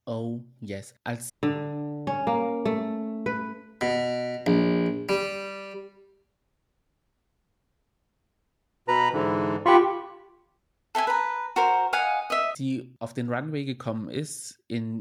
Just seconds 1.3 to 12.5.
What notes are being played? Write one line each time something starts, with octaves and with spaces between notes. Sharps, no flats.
D3
C#4
A#3
A3
B4
B2
A#1
G3
B2 B4 A#5
G#2 D3 E3
F4 G4 B5 C#6
A4 E5 G5 G#5
B4 A#5
F#4 A#4 C5
D#5 F5 F#5 G#5
D#5 E5